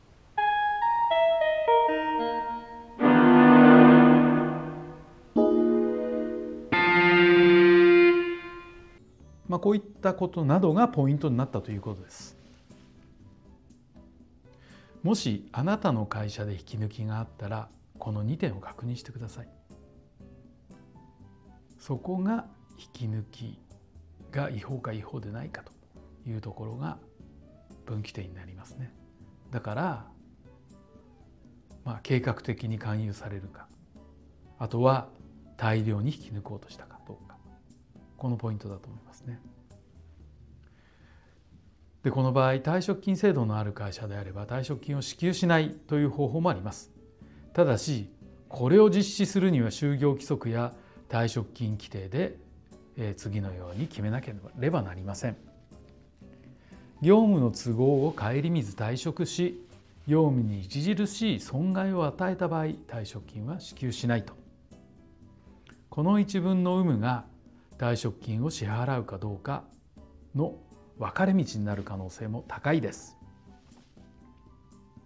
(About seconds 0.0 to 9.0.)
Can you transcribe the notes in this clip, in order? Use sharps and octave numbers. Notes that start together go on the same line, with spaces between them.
G#5
A#5
E5
D#5
A#4
D#4
A#3
D#3 E3 B3 D4 F4
A#3 D#4 F4 G#4 B4 D#5
F4 A5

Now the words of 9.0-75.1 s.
まあ、こういったことなどがポイントになったということです。もしあなたの会社で引き抜きがあったらこの2点を確認してください。そこが引き抜きが違法か違法でないかというところが分岐点になりますね。だからまあ、計画的に勧誘されるかあとは大量に引き抜こうとしたかどうかこのポイントだと思いますね。でこの場合退職金制度のある会社であれば退職金を支給しないという方法もあります。ただしこれを実施するには就業規則や退職金規定でえ次のように決めなければなりません業務の都合を顧みず退職し業務に著しい損害を与えた場合退職金は支給しないとこの一文の有無が退職金を支払うかどうかの分かれ道になる可能性も高いです。